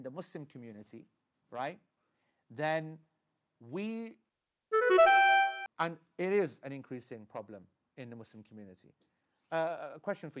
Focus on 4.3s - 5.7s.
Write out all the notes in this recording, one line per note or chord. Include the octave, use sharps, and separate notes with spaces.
A4
B4
F#4
E5
G5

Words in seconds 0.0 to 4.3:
the Muslim community, right, then we,